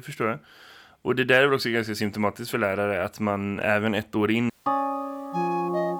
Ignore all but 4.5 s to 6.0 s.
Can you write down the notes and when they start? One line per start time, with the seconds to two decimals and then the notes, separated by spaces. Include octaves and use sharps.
4.66 C#4 D5 D#6
5.33 F3 G#5
5.73 D#5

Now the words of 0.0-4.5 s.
förstår jag. Och det där är också ganska symptomatiskt för lärare att man även ett år in